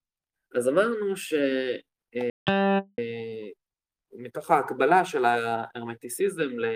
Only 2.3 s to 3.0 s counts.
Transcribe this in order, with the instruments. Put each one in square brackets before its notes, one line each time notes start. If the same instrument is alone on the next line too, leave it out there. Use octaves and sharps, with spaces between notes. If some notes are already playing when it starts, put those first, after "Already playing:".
[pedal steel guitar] G3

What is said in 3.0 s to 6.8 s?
שמתוך ההקבלה של ההרמטיסיזם